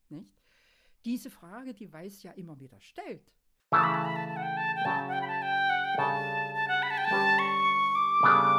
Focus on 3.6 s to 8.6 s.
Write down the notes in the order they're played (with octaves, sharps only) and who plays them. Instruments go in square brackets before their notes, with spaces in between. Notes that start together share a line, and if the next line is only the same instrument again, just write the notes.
[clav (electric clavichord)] C#3 E3 A3 E4 [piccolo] A5
[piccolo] B5
A5
B5
A5
A5
F#5
G5
A5
G5
[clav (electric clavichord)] C#3 F#3 C#4 F#4 [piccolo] A5
[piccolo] F#5
G5
B5
A5
G5
F#5
G5
[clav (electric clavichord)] C#3 G3 D4 A4 C#5 [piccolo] A5
[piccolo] A5
F#5
B5
A5
G5
A5
[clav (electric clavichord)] D3 G3 C#4 G4 B4
[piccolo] C#6
D6
[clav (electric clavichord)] C#3 G3 B3 D4 A4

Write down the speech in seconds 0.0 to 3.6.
Nicht? Diese Frage, die Weiß ja immer wieder stellt,